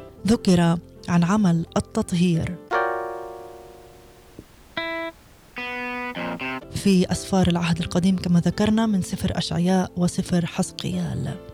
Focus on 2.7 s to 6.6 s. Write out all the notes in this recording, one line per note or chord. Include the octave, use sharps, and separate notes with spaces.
F4 F#4 A#4 C#5 D5 G5
E4
B3
F2 A#2
C3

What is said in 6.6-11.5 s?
في أسفار العهد القديم كما ذكرنا من سفر أشعياء وسفر حسقيال.